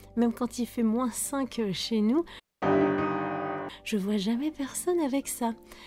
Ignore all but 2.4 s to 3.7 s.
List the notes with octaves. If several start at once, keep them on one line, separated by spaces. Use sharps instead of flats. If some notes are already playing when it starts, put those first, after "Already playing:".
G1 G2 D#3 G3 D#4
E4
D#4
D#4